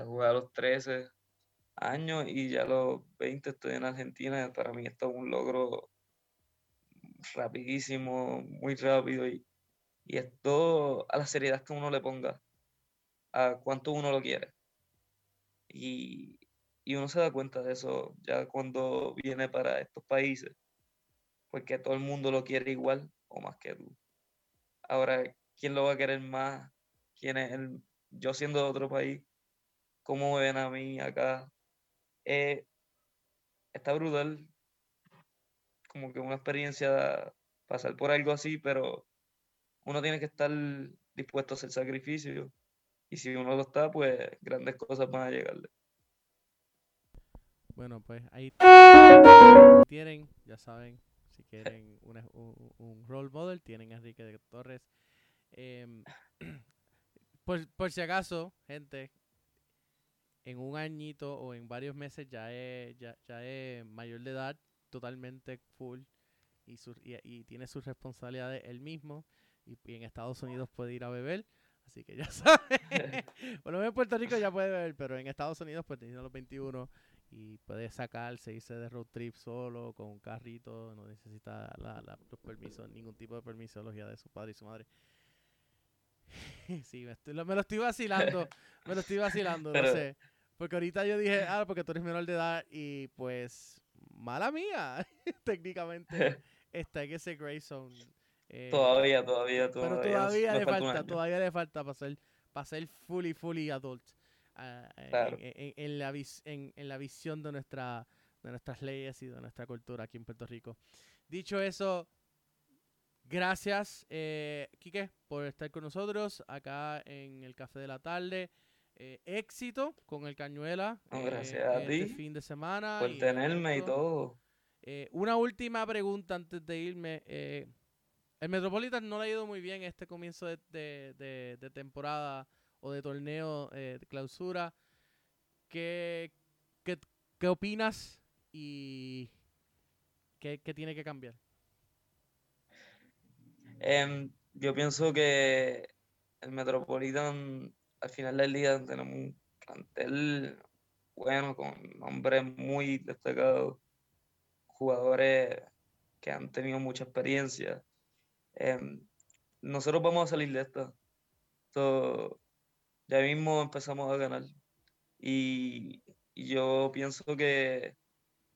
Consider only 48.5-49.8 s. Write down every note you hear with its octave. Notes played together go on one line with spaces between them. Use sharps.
F#4
D#4 D#5
C#4 C#5
C#4 A#4 C#5
B3 B4
C#4 C#5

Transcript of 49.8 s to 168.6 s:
tienen, ya saben, si quieren una- un, un role model, tienen a Enrique de Torres. Por, por si acaso, gente, en un añito o en varios meses ya es, ya, ya es mayor de edad, totalmente full, y, su- y, y tiene sus responsabilidades él mismo, y, y en Estados Unidos puede ir a beber. Así que ya saben. bueno, en Puerto Rico ya puede beber, pero en Estados Unidos, pues teniendo los 21, y puede sacarse, irse de road trip solo, con un carrito, no necesita la- la- los permisos, ningún tipo de permisología de su padre y su madre. sí, me, estoy- lo- me lo estoy vacilando, me lo estoy vacilando, no sé. Porque ahorita yo dije, ah, porque tú eres menor de edad y pues, mala mía, técnicamente está en ese gray zone. eh, Todavía, todavía, todavía. pero todavía le falta todavía le falta para ser, para ser fully, fully adult. ah, en- Claro. en, en- en la vis- en, en la visión de nuestra de nuestras leyes y de nuestra cultura aquí en Puerto Rico. Dicho eso, gracias, eh, Quique, por estar con nosotros acá en el Café de la Tarde. Eh, éxito con el Cañuela No, eh, gracias a este ti fin de semana. Por y tenerme y todo. Eh, una última pregunta antes de irme. Eh, el Metropolitan no le ha ido muy bien este comienzo de, de- de- de temporada o de torneo eh, de clausura. ¿Qué, qué, qué opinas y qué, qué tiene que cambiar? Em, yo pienso que el Metropolitan al final del día tenemos un plantel bueno, con nombres muy destacados, jugadores que han tenido mucha experiencia. Em, nosotros vamos a salir de esta. So, ya mismo empezamos a ganar. Y, y yo pienso que,